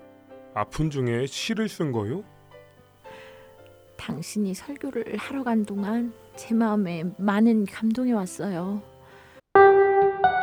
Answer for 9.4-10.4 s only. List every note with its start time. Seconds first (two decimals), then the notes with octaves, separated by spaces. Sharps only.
9.55 G4
10.24 F#5